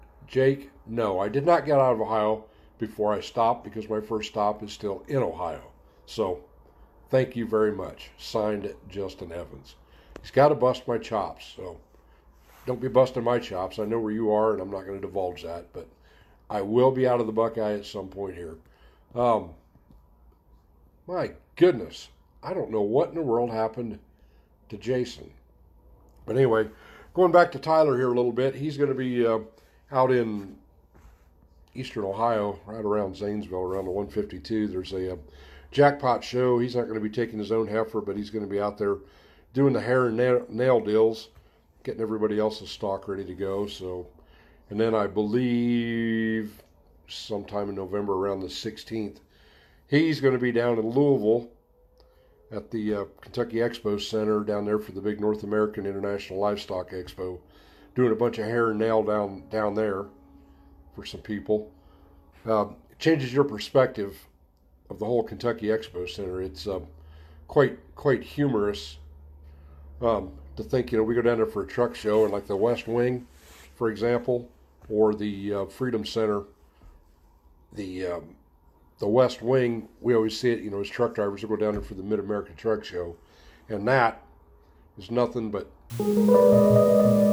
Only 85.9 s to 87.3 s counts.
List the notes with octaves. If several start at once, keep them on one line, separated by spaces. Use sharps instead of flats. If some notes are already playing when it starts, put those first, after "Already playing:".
Already playing: A#2
G#3 G#4
G#3 A#4
B4
G#3 D5
A#2 D#5
A#2
D#5
G#3
D5
A#2